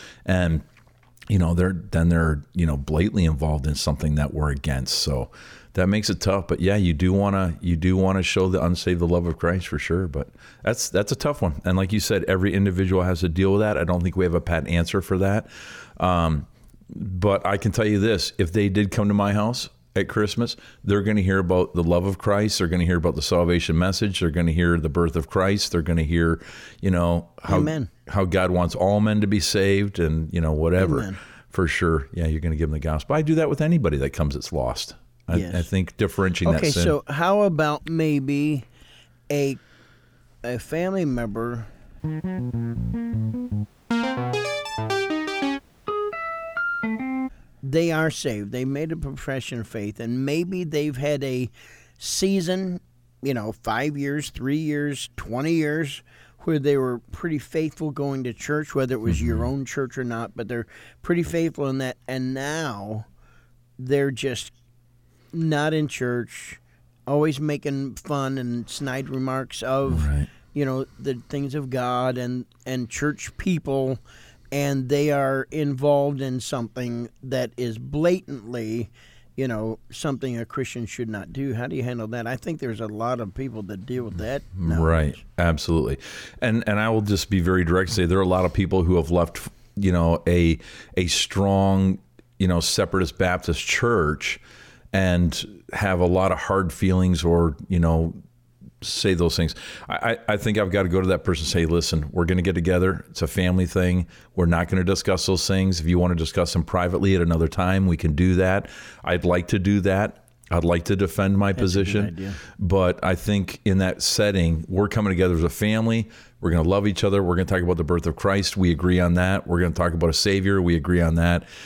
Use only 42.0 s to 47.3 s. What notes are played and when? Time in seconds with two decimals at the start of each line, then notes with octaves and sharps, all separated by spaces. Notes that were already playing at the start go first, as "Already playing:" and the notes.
42.04 D#3
42.24 F#3
42.38 B2
42.54 A#2
42.76 A#1
42.94 A#3
43.13 A2
43.34 B3
43.51 G#2
43.91 A#3
44.03 C4
44.17 B2
44.33 G#4
44.45 D5
44.65 A5
44.78 A2
44.90 G4
45.10 D#4
45.27 G4
45.42 C#4
45.88 G#4
46.13 E5
46.57 F6
46.83 A3
46.99 C4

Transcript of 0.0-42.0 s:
and you know they're then they're you know blatantly involved in something that we're against. So that makes it tough. But yeah you do want to you do want to show the unsaved the love of christ for sure. But that's that's a tough one. And like you said every individual has to deal with that. I don't think we have a pat answer for that. Um, but i can tell you this if they did come to my house at Christmas, they're going to hear about the love of Christ. They're going to hear about the salvation message. They're going to hear the birth of Christ. They're going to hear, you know, how Amen. how God wants all men to be saved, and you know whatever. Amen. For sure, yeah, you're going to give them the gospel. I do that with anybody that comes that's lost. I, Yes. I think differentiating Okay, so how about maybe a a family member